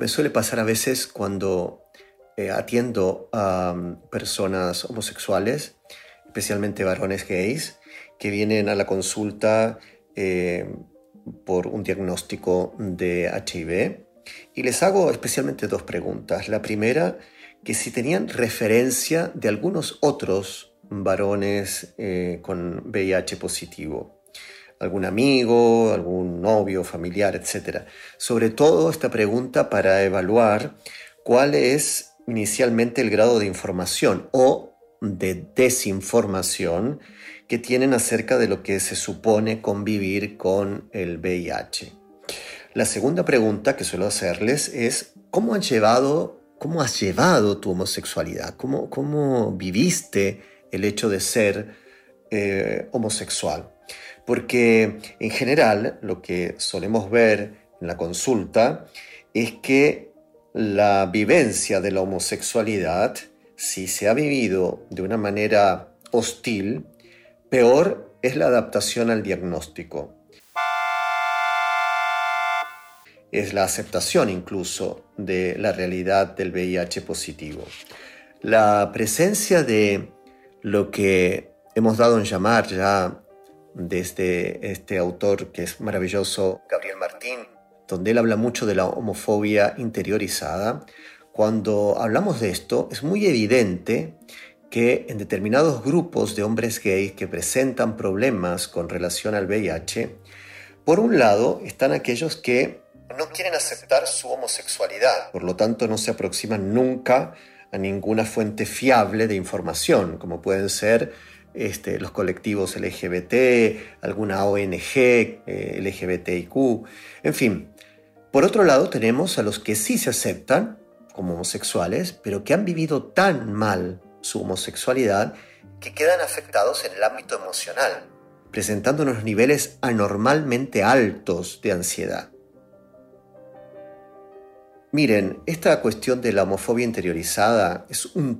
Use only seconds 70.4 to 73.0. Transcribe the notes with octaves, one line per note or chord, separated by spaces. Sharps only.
F5 F#5 A5 C6 D6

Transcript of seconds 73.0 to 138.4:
es la aceptación incluso de la realidad del VIH positivo. La presencia de lo que hemos dado en llamar ya desde este autor que es maravilloso, Gabriel Martín, donde él habla mucho de la homofobia interiorizada. Cuando hablamos de esto, es muy evidente que en determinados grupos de hombres gays que presentan problemas con relación al VIH, por un lado están aquellos que no quieren aceptar su homosexualidad, por lo tanto no se aproximan nunca a ninguna fuente fiable de información, como pueden ser este, los colectivos LGBT, alguna ONG eh, LGBTIQ, en fin. Por otro lado, tenemos a los que sí se aceptan como homosexuales, pero que han vivido tan mal su homosexualidad que quedan afectados en el ámbito emocional, presentando unos niveles anormalmente altos de ansiedad. Miren, esta cuestión de la homofobia interiorizada es un